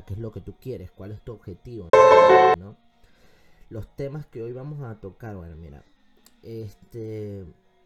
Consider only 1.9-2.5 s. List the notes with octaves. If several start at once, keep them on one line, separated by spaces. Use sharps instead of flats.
A4 C5
A4 C5
F#4 A4